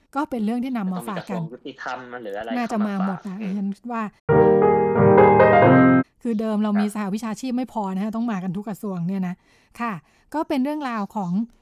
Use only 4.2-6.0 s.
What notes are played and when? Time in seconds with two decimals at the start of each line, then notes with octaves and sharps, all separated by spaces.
4.29 D#3 G3 A#3 A#4
4.62 G#4
4.95 D#3 G3 A#3 A#4
5.18 G#4 C5
5.40 C5 D#5
5.53 F5
5.62 C3 F3 C4 C5 D#5